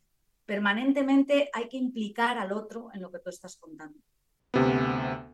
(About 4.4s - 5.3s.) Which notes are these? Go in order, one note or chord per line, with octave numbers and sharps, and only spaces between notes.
D2 C3 B3